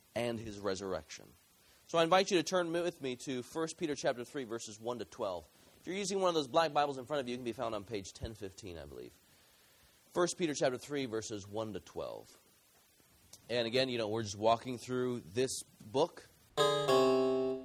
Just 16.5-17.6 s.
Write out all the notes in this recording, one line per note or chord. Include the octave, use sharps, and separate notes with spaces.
D3 G#4
C3 C#4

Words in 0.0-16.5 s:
and his resurrection. So I invite you to turn with me to 1 Peter chapter 3 verses 1 to 12. If you're using one of those black Bibles in front of you, it can be found on page 1015, I believe. 1 Peter chapter 3 verses 1 to 12. And again, you know, we're just walking through this book,